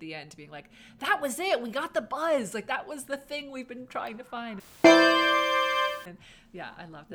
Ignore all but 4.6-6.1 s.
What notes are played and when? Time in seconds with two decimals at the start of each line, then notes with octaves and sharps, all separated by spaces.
4.84 E4 C5 D5 G6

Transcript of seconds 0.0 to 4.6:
the end being like that was it. We got the buzz. Like that was the thing we've been trying to find.